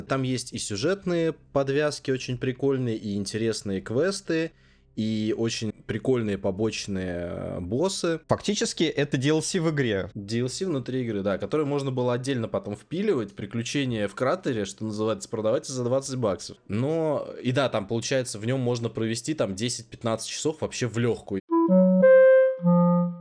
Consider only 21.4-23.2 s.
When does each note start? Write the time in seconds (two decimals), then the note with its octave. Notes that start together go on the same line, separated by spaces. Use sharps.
21.52 E4
21.68 F#3
22.02 C5
22.62 F3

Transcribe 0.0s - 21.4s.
Там есть и сюжетные подвязки очень прикольные, и интересные квесты, и очень прикольные побочные э, боссы. Фактически это DLC в игре. DLC внутри игры, да, который можно было отдельно потом впиливать, приключения в кратере, что называется, продавать за 20 баксов. Но, и да, там получается, в нем можно провести там 10-15 часов вообще в легкую,